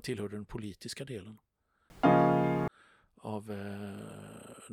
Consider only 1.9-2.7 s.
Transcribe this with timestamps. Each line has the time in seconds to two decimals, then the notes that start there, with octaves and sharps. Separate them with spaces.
2.03 C#3 F3 A#3 C#4 D#5 F5